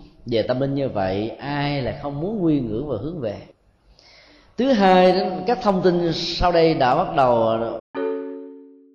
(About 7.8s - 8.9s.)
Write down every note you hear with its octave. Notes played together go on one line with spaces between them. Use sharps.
C#4 F#4 A4 C#5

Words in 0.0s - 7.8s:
về tâm linh như vậy, ai là không muốn quy ngưỡng và hướng về? Thứ hai, các thông tin sau đây đã bắt đầu